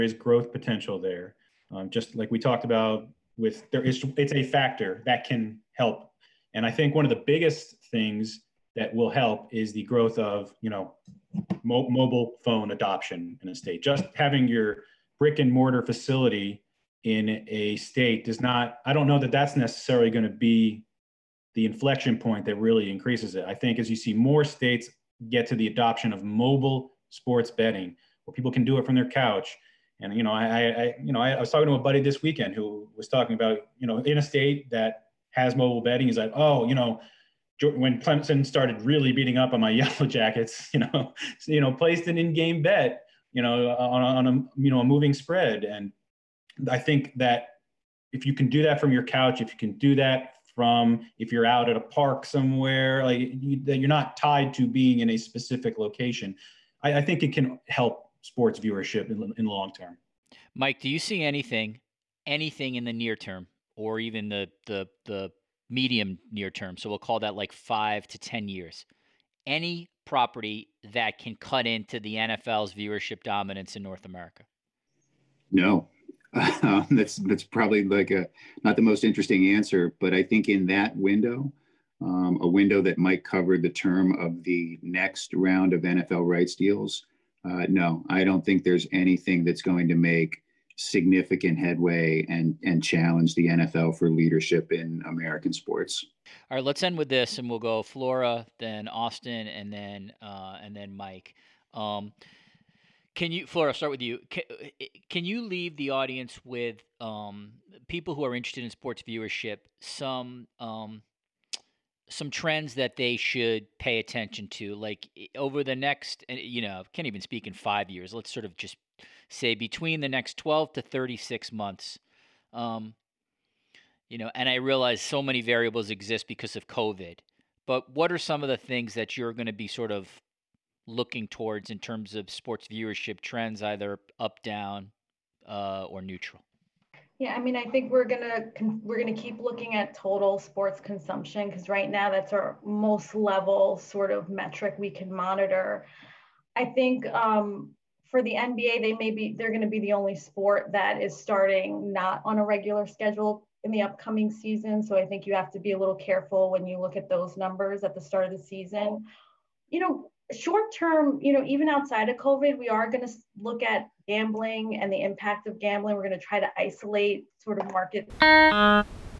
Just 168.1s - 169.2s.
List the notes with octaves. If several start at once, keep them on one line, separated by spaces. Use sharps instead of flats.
D#4
G#3